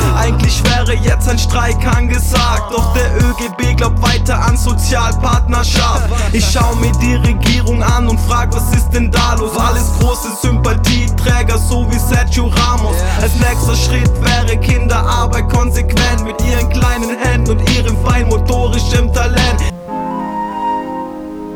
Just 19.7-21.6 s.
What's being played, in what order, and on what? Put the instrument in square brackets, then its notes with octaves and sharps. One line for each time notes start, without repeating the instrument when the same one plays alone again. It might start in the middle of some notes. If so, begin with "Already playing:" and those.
Already playing: [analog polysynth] F3
[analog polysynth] G#3 C4 D#4 [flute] A5
[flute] B5
[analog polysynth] F3 [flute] A#5
[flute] B5
[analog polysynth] G#3 C4 D#4 [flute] A#5